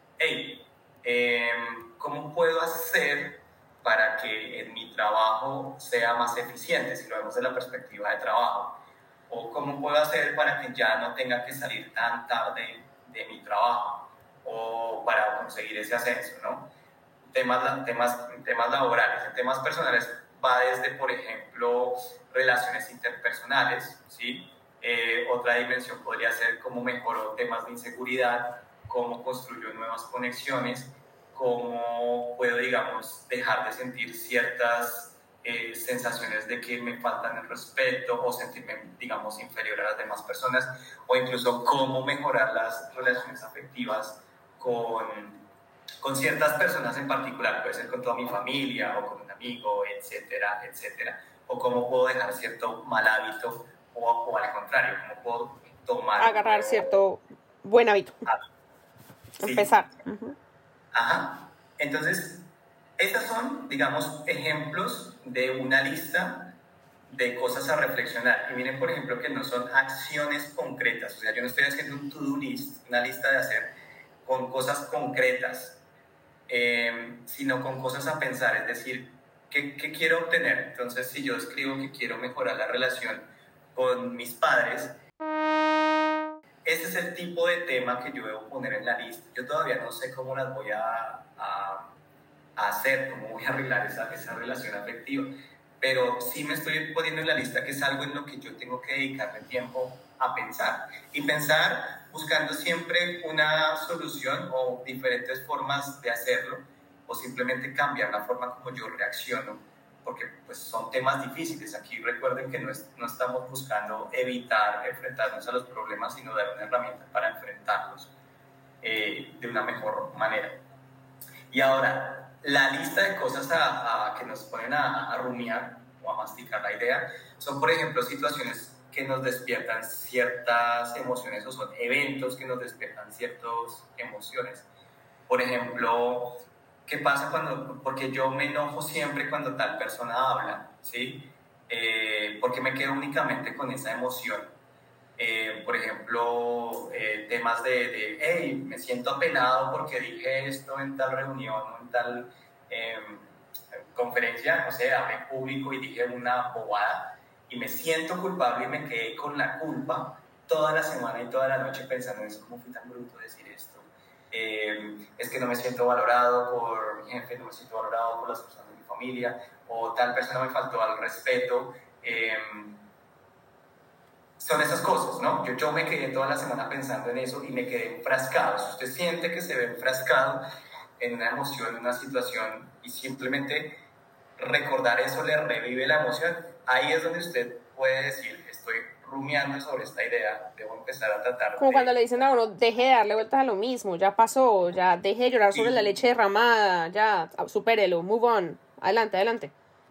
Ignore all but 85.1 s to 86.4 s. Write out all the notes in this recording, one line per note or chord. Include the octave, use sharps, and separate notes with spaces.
D#4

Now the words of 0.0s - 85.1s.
hey, em, ¿cómo puedo hacer para que en mi trabajo sea más eficiente, si lo vemos desde la perspectiva de trabajo? ¿O cómo puedo hacer para que ya no tenga que salir tan tarde de mi trabajo? O para conseguir ese ascenso, ¿no? Temas, temas, temas laborales, en temas personales va desde, por ejemplo, relaciones interpersonales, ¿sí? Eh, otra dimensión podría ser cómo mejoró temas de inseguridad, cómo construyó nuevas conexiones, cómo puedo, digamos, dejar de sentir ciertas eh, sensaciones de que me faltan el respeto o sentirme, digamos, inferior a las demás personas, o incluso cómo mejorar las relaciones afectivas con, con ciertas personas en particular, puede ser con toda mi familia o con un amigo, etcétera, etcétera, o cómo puedo dejar cierto mal hábito o, al contrario, cómo puedo tomar... Agarrar cierto buen hábito. Empezar. Ajá. Entonces, estas son, digamos, ejemplos de una lista de cosas a reflexionar. Y miren, por ejemplo, que no son acciones concretas. O sea, yo no estoy haciendo un to-do list, una lista de hacer con cosas concretas, eh, sino con cosas a pensar. Es decir, ¿qué, ¿qué, quiero obtener? Entonces, si yo escribo que quiero mejorar la relación con mis padres,